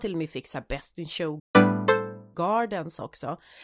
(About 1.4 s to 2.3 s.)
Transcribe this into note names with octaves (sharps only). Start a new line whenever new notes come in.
A2 G3 B3 D4 B4 D5
A4 C5